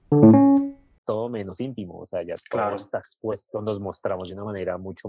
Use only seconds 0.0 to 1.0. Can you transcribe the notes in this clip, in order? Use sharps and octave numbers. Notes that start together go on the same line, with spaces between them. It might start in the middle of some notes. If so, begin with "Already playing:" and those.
D3
A2
C#4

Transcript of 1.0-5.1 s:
todo menos íntimo, o sea, ya todo está expuesto, nos mostramos de una manera mucho